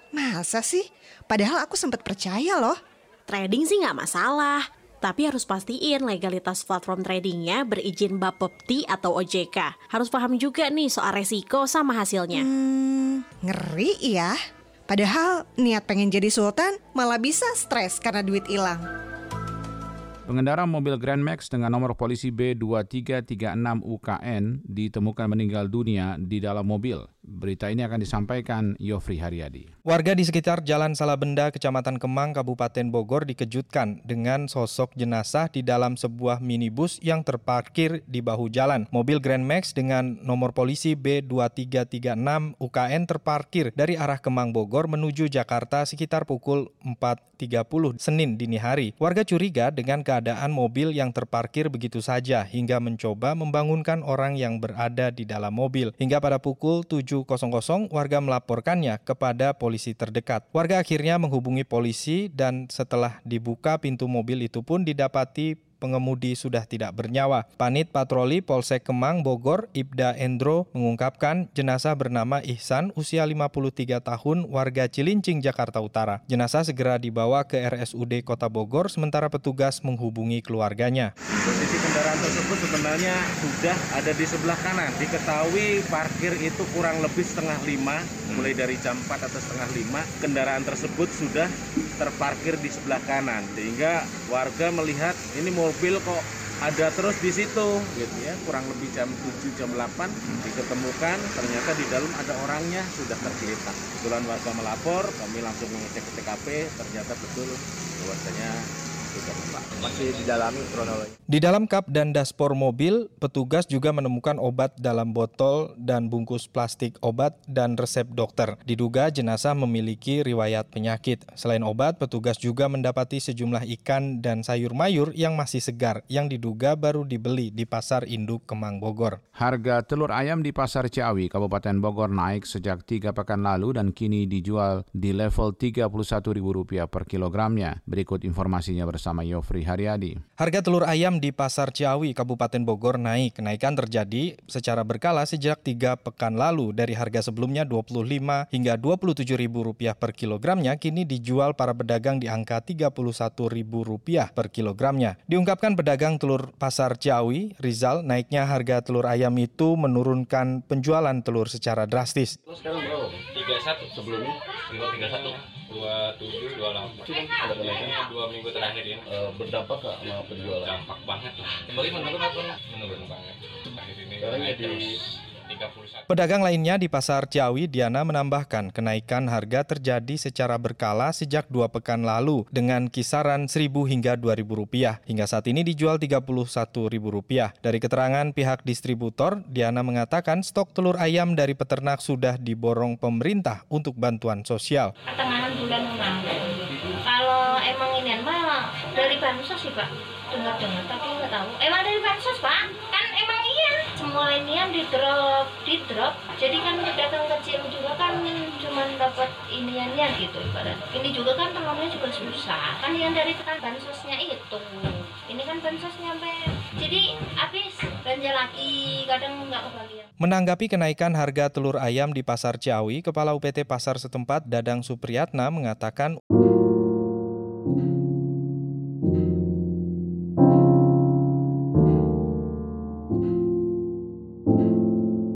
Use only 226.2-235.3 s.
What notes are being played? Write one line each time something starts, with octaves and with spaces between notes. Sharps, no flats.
A2 F#3 A#3 F4
C#3 F3 C4
F2 D#3 F#3
C#3 F3 C4 D#4
D#2 D#3 F#3 A3
A2 F3 C4 F4
A2 F3 A3 C4 D#4